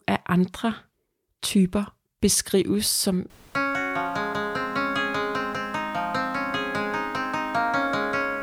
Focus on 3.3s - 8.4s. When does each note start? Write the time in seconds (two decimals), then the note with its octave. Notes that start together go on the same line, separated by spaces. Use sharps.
3.55 C#4
3.75 F#4
3.95 F3
4.15 G#3
4.35 G#3
4.55 C4
4.75 C#4
4.96 G#4
5.14 G#3
5.35 C4
5.55 C4
5.74 D#4
5.95 F3
6.14 C4
6.34 C#4
6.54 G#4
6.75 G#3
6.94 D#4
7.15 C4
7.33 D#4
7.55 A#3
7.74 C#4
7.93 G#3
8.13 C#4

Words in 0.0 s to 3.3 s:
af andre typer beskrives som